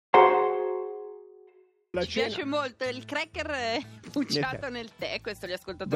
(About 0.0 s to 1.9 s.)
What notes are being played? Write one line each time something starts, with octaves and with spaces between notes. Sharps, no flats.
F#4 G#4 C5 F#5 A#5 C6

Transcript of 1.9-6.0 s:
la ci cena. piace molto il cracker eh, pucciato tè. nel tè, questo gli ascoltatori